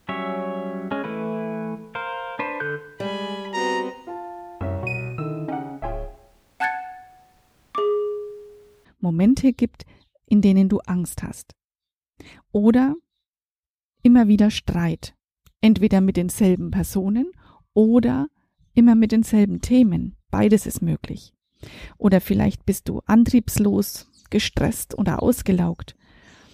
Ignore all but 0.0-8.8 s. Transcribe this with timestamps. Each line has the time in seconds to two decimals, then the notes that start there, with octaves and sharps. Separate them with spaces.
0.09 F#3 G3 C#4 C#5 E5
0.91 G#3 C#4
1.04 E3 A3 E4 B4
1.95 A#4 C5 F5
2.39 D4 B4 C5
2.60 D3 A4 F#6 G6
3.00 G3 G#3 G#5 B5
3.53 B3 C4 F#4 A#5
4.07 F4 A5
4.61 C2 F#2 C#5 E5
4.83 B2 F#4 D#7
5.18 D3 D#3 D#4 E4 E6
5.48 C#3 C#4 D#4 G4 F#5
5.82 D1 F4 G#4 C#5 E5 G5
6.60 F#5 A5 F#6 G#6 A6 C#7
7.75 G#4 D6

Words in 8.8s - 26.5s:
Momente gibt, in denen du Angst hast. Oder immer wieder Streit, entweder mit denselben Personen oder immer mit denselben Themen. Beides ist möglich. Oder vielleicht bist du antriebslos, gestresst oder ausgelaugt.